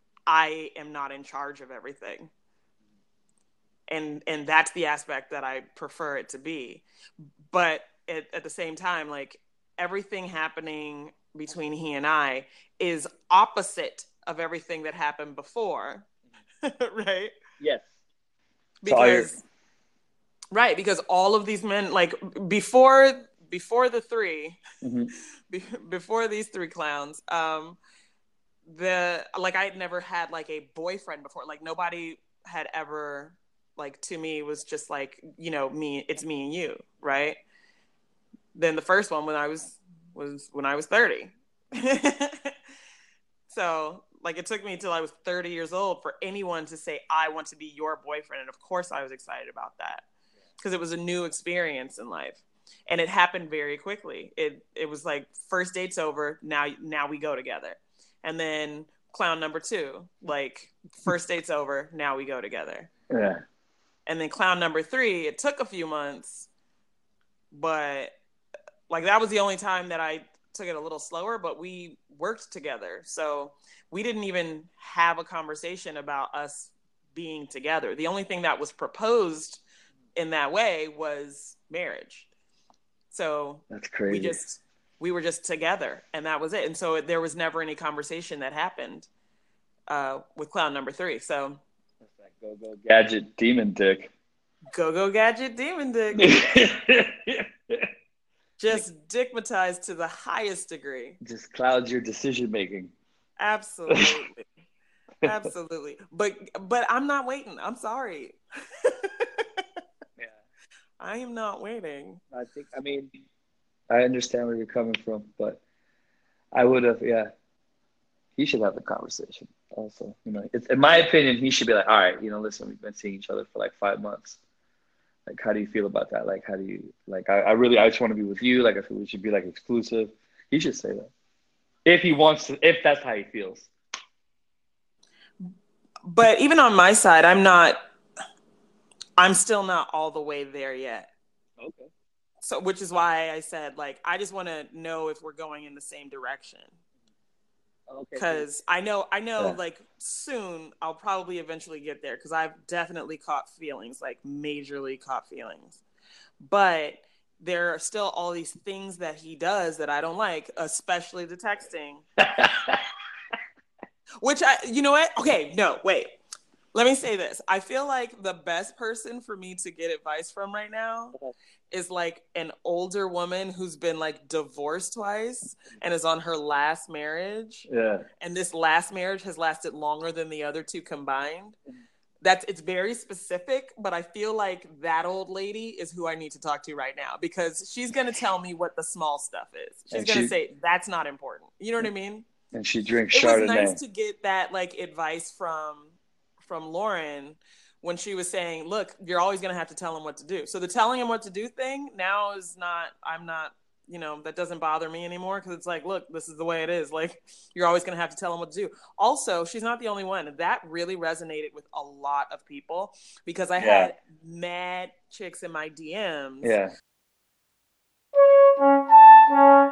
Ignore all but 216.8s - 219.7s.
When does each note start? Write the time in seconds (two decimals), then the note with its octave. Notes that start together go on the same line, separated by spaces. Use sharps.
218.16 C#5
218.59 C#4
218.90 A5
219.31 C#4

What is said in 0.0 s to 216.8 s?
i am not in charge of everything and and that's the aspect that i prefer it to be but at, at the same time like everything happening between he and i is opposite of everything that happened before right Yes. So all because right because all of these men like before before the three Mhm. be- before these three clowns um the like i had never had like a boyfriend before like nobody had ever like to me was just like you know me it's me and you right? Then the first one when i was was when i was 30 so like it took me until i was 30 years old for anyone to say i want to be your boyfriend and of course i was excited about that because it was a new experience in life and it happened very quickly. It it was like first date's over now now we go together. And then clown number two like first date's over now we go together. Yeah. And then clown number three it took a few months but like that was the only time that i took it a little slower but we worked together. So we didn't even have a conversation about us being together. The only thing that was proposed in that way was marriage. So That's crazy. we just we were just together and that was it. And so there was never any conversation that happened uh, with clown number three. So go go gadget demon dick. go go gadget demon dick just dickmatized to the highest degree Just clouds your decision making. absolutely absolutely but but i'm not waiting i'm sorry Yeah. i am not waiting I think I mean I understand where you're coming from, but I would have yeah. He should have the conversation also. You know, it's in my opinion, he should be like, all right, you know, listen, we've been seeing each other for like five months. Like, how do you feel about that? Like, how do you like? I, I really, I just want to be with you. Like, I feel we should be like exclusive. He should say that if he wants to, if that's how he feels. but even on my side i'm not i'm still not all the way there yet Okay. so which is why i said like i just want to know if we're going in the same direction Okay. because i know i know Yeah. like soon i'll probably eventually get there because i've definitely caught feelings like majorly caught feelings but there are still all these things that he does that i don't like especially the texting which i you know what okay no wait let me say this. I feel like the best person for me to get advice from right now Okay. is like an older woman who's been like divorced twice and is on her last marriage. Yeah. and this last marriage has lasted longer than the other two combined. Mm-hmm. That's it's very specific but i feel like that old lady is who i need to talk to right now because she's going to tell me what the small stuff is. She's going to she- say that's not important. You know what i mean? And she drinks it was nice to get that like advice from from lauren when she was saying look you're always going to have to tell him what to do. So the telling him what to do thing now is not i'm not you know that doesn't bother me anymore because it's like look this is the way it is. Like you're always going to have to tell him what to do. Also she's not the only one. That really resonated with a lot of people because i Yeah. had mad chicks in my dms yeah.